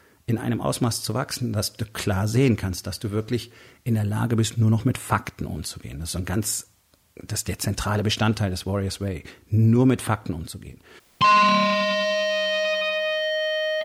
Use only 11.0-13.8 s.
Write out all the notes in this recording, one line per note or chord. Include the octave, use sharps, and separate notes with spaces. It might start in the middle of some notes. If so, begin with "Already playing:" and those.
D#5 C6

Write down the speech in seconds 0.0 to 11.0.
in einem Ausmaß zu wachsen, dass du klar sehen kannst, dass du wirklich in der Lage bist, nur noch mit Fakten umzugehen. Das ist ein ganz, das ist der zentrale Bestandteil des Warriors Way, nur mit Fakten umzugehen.